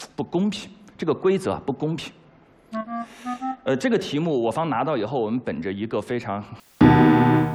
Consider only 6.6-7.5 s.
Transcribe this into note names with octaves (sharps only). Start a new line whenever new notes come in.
D#2 B2